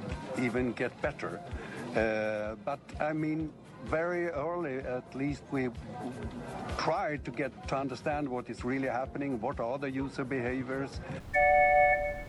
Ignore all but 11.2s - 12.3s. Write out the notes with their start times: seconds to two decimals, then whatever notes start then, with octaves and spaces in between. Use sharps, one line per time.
11.34 D5 F#5